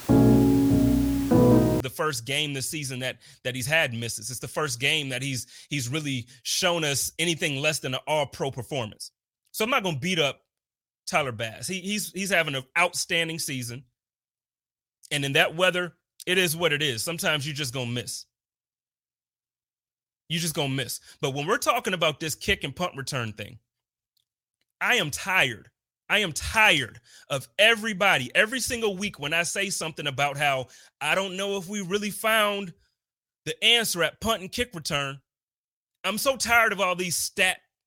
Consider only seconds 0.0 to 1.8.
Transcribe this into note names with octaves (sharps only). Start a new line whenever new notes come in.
B1 A2 E3 C#4
B1 B2
B1 A2 E3 B3
D#4